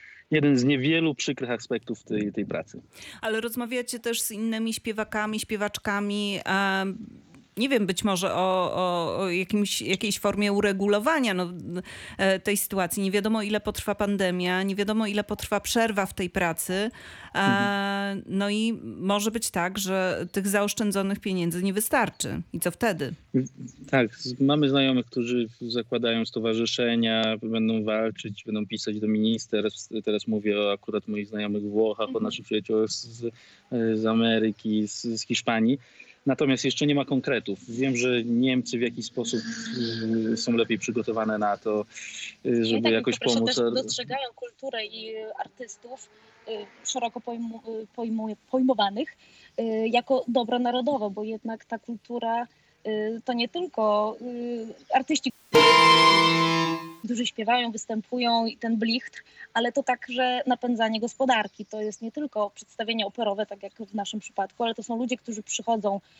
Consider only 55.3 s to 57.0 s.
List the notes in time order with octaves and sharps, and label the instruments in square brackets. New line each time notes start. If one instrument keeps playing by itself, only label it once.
[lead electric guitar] E4 B4 [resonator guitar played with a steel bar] A#4 [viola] C6